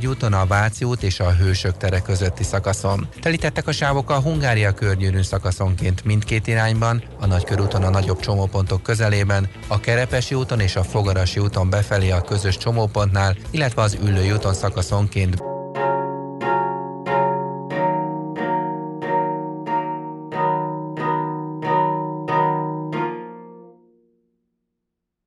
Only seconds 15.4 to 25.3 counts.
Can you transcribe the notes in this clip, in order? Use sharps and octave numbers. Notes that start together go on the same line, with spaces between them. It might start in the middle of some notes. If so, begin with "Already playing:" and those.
Already playing: C#3 F#3 C#4 F4
C#3 F#3 C#4 F4
C#3 F#3 C#4 F4
C#3 F#3 C#4 F4
D#3 F#3 A#3
D#3 F#3 A#3
D#3 F#3 A#3
D#3 F#3 A#3
D#3 F#3 B3
D#3 F#3 B3
D#3 F#3 B3
D#3 F#3 B3
F3 A#3 F4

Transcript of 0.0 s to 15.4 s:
úton a Váci út és a Hősök tere közötti szakaszon. Telítettek a sávok a Hungária körgyűrűn szakaszonként mindkét irányban, a Nagykörúton a nagyobb csomópontok közelében, a Kerepesi úton és a Fogarasi úton befelé a közös csomópontnál, illetve az Üllői úton szakaszonként